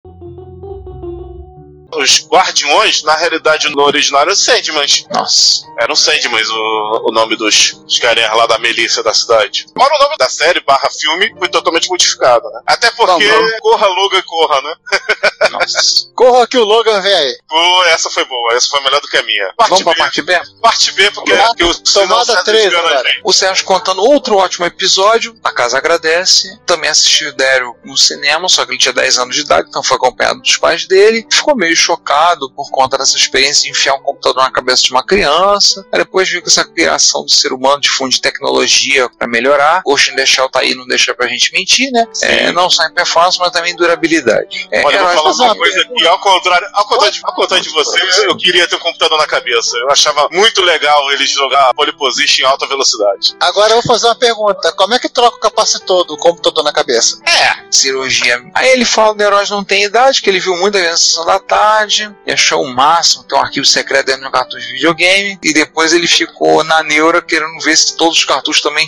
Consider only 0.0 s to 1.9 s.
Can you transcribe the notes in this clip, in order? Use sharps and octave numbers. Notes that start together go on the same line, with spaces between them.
F2 F#4
F4
C3
F#4
F2
G4
C2 F#4
F#4
C3
F4
C2
F#4
D2
D3